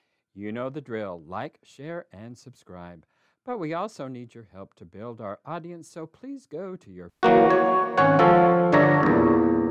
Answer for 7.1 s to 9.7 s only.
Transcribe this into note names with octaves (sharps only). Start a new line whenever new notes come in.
E3 F#3 A#3 F#4
C#5
G#1 C#4 C#5 F#5
F3 A4 F5
G2 D3 D4 C#5 E5 A#5
E2 A#2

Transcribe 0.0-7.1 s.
You know the drill like, share, and subscribe. But we also need your help to build our audience, so please go to your